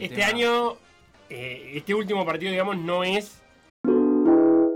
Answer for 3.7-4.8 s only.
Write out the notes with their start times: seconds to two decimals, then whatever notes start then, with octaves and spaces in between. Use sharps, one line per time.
3.84 B3 D4 F#4 A4
4.26 E4 G#4 B4 D#5 G5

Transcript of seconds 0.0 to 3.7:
el Este tema. año, eh, este último partido, digamos, no es